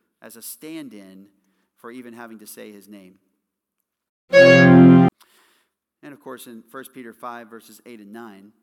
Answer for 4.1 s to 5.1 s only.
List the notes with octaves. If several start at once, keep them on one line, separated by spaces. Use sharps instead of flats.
C3 F3 C4 C#5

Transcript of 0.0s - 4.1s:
as a stand in for even having to say his name.